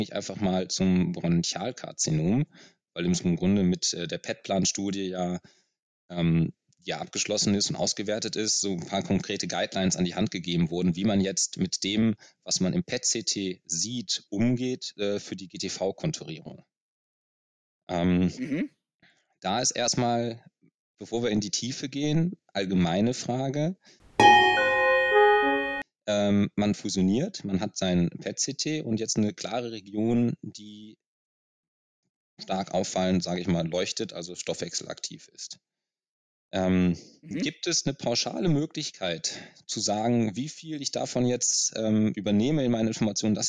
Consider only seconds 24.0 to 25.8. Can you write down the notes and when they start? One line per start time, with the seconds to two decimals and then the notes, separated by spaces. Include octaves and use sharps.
24.20 F#4 G#5 A#6 D#7 G7
24.57 C5 F#6
25.12 G#4
25.43 C#4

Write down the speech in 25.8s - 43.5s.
Ähm, man fusioniert, man hat sein PET-CT und jetzt eine klare Region, die stark auffallend, sage ich mal, leuchtet, also stoffwechselaktiv ist. Ähm, mhm. Gibt es eine pauschale Möglichkeit zu sagen, wie viel ich davon jetzt ähm, übernehme in meine Informationen? Das